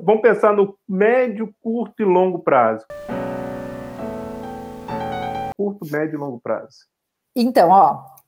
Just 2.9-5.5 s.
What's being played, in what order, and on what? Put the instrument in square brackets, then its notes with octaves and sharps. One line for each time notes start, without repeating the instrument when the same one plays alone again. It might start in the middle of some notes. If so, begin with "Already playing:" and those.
Already playing: [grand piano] D5
C#2 B2 F#3
E2 B2 A3 C#4 E5
G5
E2 B2 A3 C#4 A5
G5
F#5
G5
G5